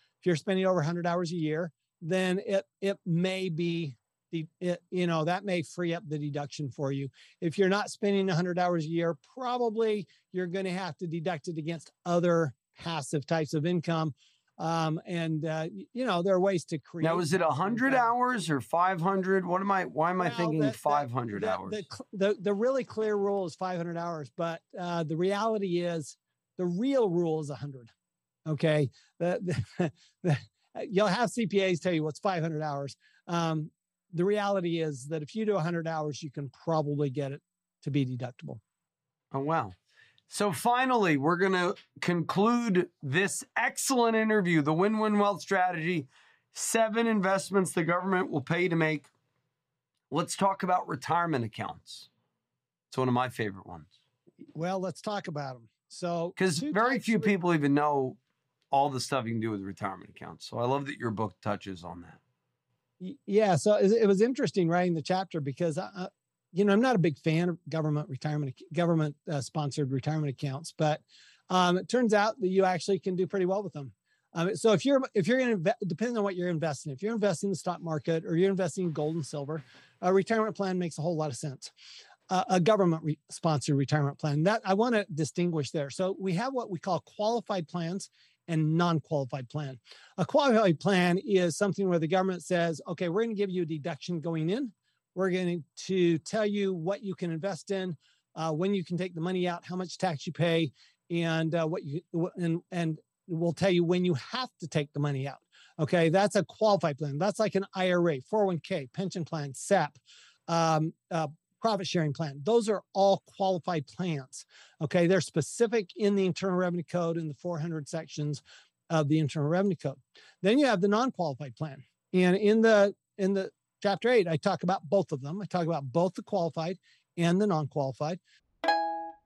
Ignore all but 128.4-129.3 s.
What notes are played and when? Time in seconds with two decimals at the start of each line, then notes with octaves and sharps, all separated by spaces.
128.64 E4 G#5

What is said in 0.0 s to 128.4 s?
if you're spending over 100 hours a year, then it it may be the it, you know that may free up the deduction for you. If you're not spending 100 hours a year, probably you're going to have to deduct it against other passive types of income. Um, and uh, you know there are ways to create. Now, is it 100 hours or 500? What am I? Why am I well, thinking 500 hours? The, the, the really clear rule is 500 hours, but uh, the reality is the real rule is 100. Okay. The, the, the, you'll have CPAs tell you what's 500 hours. Um, the reality is that if you do 100 hours, you can probably get it to be deductible. Oh, wow. So finally, we're going to conclude this excellent interview the win win wealth strategy seven investments the government will pay to make. Let's talk about retirement accounts. It's one of my favorite ones. Well, let's talk about them. So, because very few people even know all the stuff you can do with retirement accounts. So I love that your book touches on that. Yeah, so it was interesting writing the chapter because I, you know, I'm not a big fan of government retirement government uh, sponsored retirement accounts, but um, it turns out that you actually can do pretty well with them. Um, so if you're if you're going to depending on what you're investing, if you're investing in the stock market or you're investing in gold and silver, a retirement plan makes a whole lot of sense. A government re- sponsored retirement plan that I want to distinguish there. So we have what we call qualified plans and non-qualified plan. A qualified plan is something where the government says, okay, we're going to give you a deduction going in. We're going to tell you what you can invest in, uh, when you can take the money out, how much tax you pay, and uh, what you and and will tell you when you have to take the money out. Okay, that's a qualified plan. That's like an IRA, 401k, pension plan, SEP, um, uh, profit sharing plan. Those are all qualified plans. Okay, they're specific in the Internal Revenue Code in the 400 sections of the Internal Revenue Code. Then you have the non-qualified plan, and in the in the chapter eight, I talk about both of them. I talk about both the qualified and the non-qualified.